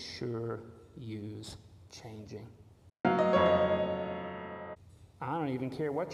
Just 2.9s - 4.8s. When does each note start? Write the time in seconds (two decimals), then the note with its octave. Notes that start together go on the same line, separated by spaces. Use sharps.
3.05 F#3 F5
3.19 D#5
3.33 F2 C#5
3.46 D#5